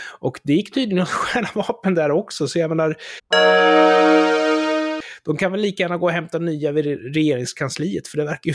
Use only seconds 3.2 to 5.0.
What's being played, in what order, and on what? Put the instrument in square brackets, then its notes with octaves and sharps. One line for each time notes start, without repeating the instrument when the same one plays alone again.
[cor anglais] F#3 [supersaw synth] D#4 [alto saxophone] A#4 [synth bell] D#5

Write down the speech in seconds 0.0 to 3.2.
Och det gick tydligen att stjäla vapen där också, så jag menar,